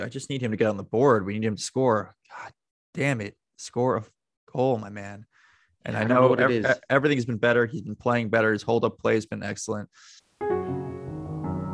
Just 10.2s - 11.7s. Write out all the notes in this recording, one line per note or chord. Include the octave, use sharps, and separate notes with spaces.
G#4
F#2 F#4
C#3
C#3
G#1
G#1
F#2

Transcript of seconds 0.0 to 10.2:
I just need him to get on the board. We need him to score. God damn it, score a goal, my man. And yeah, I know, I know ev- everything's been better. He's been playing better. His hold up play has been excellent.